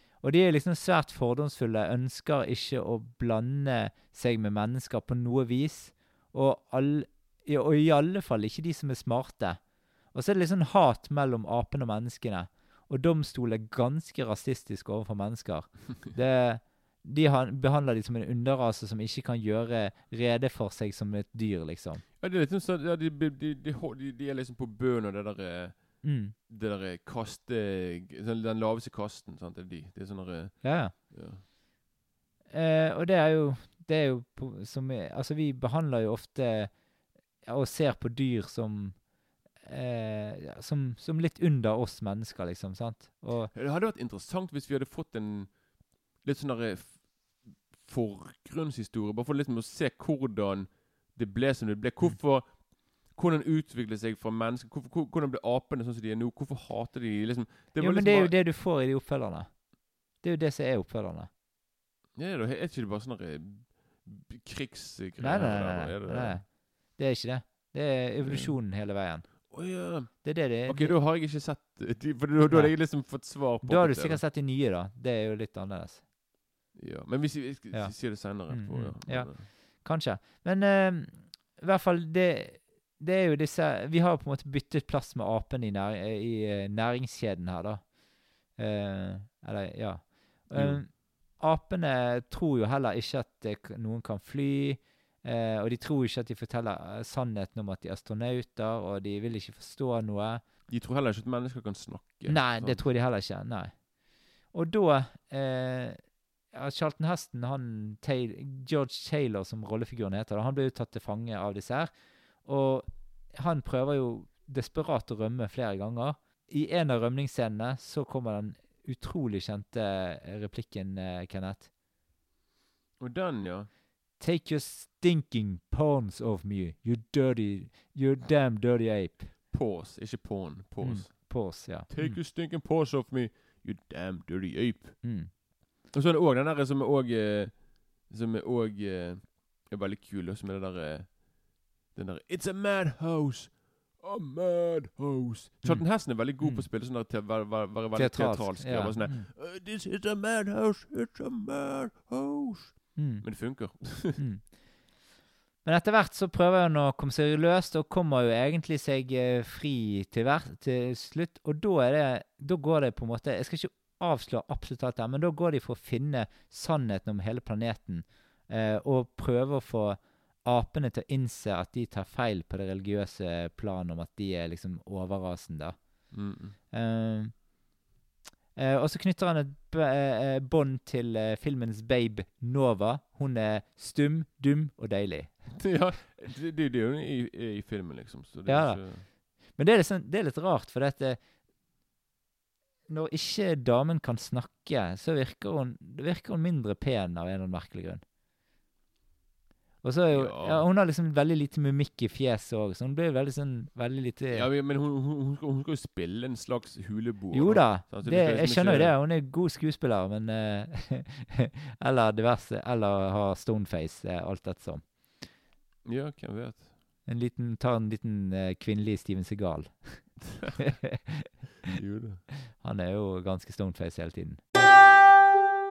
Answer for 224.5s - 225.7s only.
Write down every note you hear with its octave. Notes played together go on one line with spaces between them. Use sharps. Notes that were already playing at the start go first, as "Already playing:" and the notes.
G4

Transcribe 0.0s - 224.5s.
Og de er liksom svært fordomsfulle, ønsker ikke å blande seg med mennesker på noe vis. Og, all, og i alle fall ikke de som er smarte. Og så er det litt sånn hat mellom apene og menneskene. Og domstolen er ganske rasistisk overfor mennesker. Det, de behandler de som en underrase som ikke kan gjøre rede for seg som et dyr, liksom. Ja, det er litt sånn så, ja, de, de, de, er liksom på bunnen av det der eh, Mm. Det der eh, kaste sånn, Den laveste kasten, sant. Det er de. Det er sånn eh, Ja, ja. Eh, og det er jo Det er jo på, som Altså, vi behandler jo ofte og ser på dyr som eh, som, som litt under oss mennesker, liksom. sant? Og Det hadde vært interessant hvis vi hadde fått en litt sånn derre forgrunnshistorie. Bare for liksom å se hvordan det ble som det ble. Hvorfor Hvordan utviklet seg fra mennesker? Hvorfor, hvor- hvordan blir apene sånn som de er nå? Hvorfor hater de liksom Jo, men liksom det er jo bare- det du får i de oppfølgerne. Det er jo det som er oppfølgerne. Ja, det Er ikke det bare sånne der, krigsgreier? Nei, nei, nei. er nei, det det? nei. Det er ikke det. Det er evolusjonen hele veien. Oh, yeah. Det er det det Ok, da har jeg ikke sett eh, For da, da hadde jeg liksom fått svar på Da har du det, sikkert sett de nye, da. Det er jo litt annerledes. Ja, Men vi, vi vi, vi sier det senere. Mm, mm, ja. Eh, Kanskje. Men uh, i hvert fall, det, det er jo disse Vi har jo på en måte byttet plass med apene i, næring, i eh, næringskjeden her, da. Uh, eller, ja. Um, apene tror jo heller ikke at noen kan fly. Uh, og de tror ikke at de forteller eh, sannheten om at de er astronauter, og de vil ikke forstå noe. De tror heller ikke at mennesker kan snakke. Nei, sant? det tror de heller ikke. Nei. Og da uh, Charlton Heston, han, George Taylor som rollefiguren heter, han ble jo tatt til fange av disse her. Og han prøver jo desperat å rømme flere ganger. I en av rømningsscenene så kommer den utrolig kjente eh, replikken, eh, Kenneth. Og den, ja. Take your stinking pawns off me, you dirty, you damn dirty ape. Pause, ikke pawn. Pause. Paws, ja. Take your stinking paws off me, you damn dirty ape. Mm. Og så er det òg den der som er òg Som er òg er veldig kul, som er det der eh, Den der It's a madhouse! A madhouse! Charlton Heston er veldig god Mm. på å spille sånn der til, være, være, være veldig teatralsk. Ja. Sånn Mm. «Uh, This is a madhouse! It's a madhouse! Mm. Men det funker. Mm. Men etter hvert så prøver han å komme seg løst, og kommer jo egentlig seg eh, fri til, hvert, til slutt. Og da det Da går det på en måte Jeg skal ikke avsløre absolutt alt her, men da går de for å finne sannheten om hele planeten. Eh, og prøve å få apene til å innse at de tar feil på det religiøse planet om at de er liksom overrasen, da. Mm -mm. Uh, eh, og så knytter han et eh, bånd til filmens babe Nova. Hun er stum, dum og deilig. ja, det, det, det er jo i, i filmen, liksom. Så det Ja er ikke Men det er, sånn- det er litt rart, for dette Når ikke damen kan snakke, så virker hun, virker hun mindre pen av en eller annen merkelig grunn. Og så er jo, Ja. ja. Hun har liksom veldig lite mimikk i fjeset òg, så hun blir veldig sånn veldig lite Ja, men hun, hun, hun, skal, hun skal jo spille en slags huleboer. Jo da, Sant? Det, liksom jeg skjønner jo ikke- det. Hun er god skuespiller, men uh, Eller diverse Eller har stoneface, eh, alt ettersom. Ja, hvem vet. En liten, ta en liten uh, kvinnelig Steven Segal. Jo da. Han er jo ganske stoneface hele tiden.